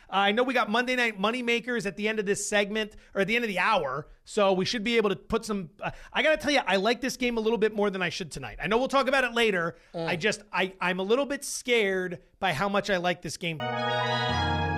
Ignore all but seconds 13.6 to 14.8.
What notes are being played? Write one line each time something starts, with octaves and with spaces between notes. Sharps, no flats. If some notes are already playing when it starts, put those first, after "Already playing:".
Already playing: B2 A#3 D#5 F#5
G#5
A#5
B5
G#5
A#5
F2 D#3 A#3 G#5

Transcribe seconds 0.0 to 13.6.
I know we got Monday night money makers at the end of this segment or at the end of the hour, so we should be able to put some. Uh, I got to tell you, I like this game a little bit more than I should tonight. I know we'll talk about it later. I just, I, I'm a little bit scared by how much I like this game